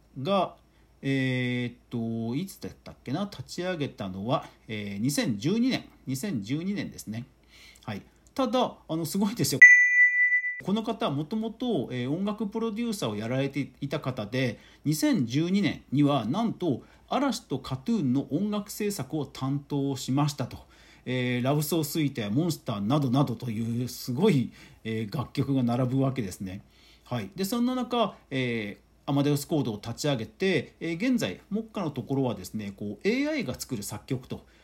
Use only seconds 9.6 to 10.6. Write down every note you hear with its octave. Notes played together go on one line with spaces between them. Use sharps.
B6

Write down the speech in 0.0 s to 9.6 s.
が、えー、っと、いつだったっけな、立ち上げたのは、えー、2012年、2012年ですね。はい。ただ、あの、すごいですよ。